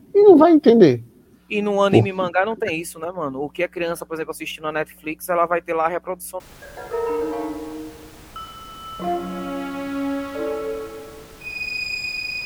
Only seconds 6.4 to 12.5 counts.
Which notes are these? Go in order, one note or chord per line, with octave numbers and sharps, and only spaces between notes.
C#5 D5
F4 B4 D#5 F#5
A4 A#4 E5 A#5
D4 A#4 G5 B5 C6
D#4 C#5
F5 G5 G#5 C#6
E6
F#3 C#4 F4 F5
E4 A4 D5
D#7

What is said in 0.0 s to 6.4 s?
E não vai entender. E no anime Pô. mangá não tem isso, né, mano? O que a criança, por exemplo, assistindo na Netflix, ela vai ter lá a reprodução